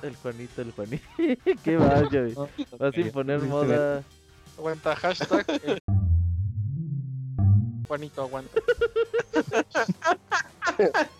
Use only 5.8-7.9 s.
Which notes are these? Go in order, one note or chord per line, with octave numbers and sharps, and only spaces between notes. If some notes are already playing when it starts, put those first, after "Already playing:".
G2
F2
E2
F2
G2
A#2
G#2
C#3
E3
C#3
C3
G2
G#2
A#2